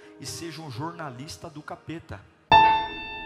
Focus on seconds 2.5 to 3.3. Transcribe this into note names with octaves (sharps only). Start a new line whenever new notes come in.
A5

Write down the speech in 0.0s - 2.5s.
e seja um jornalista do capeta.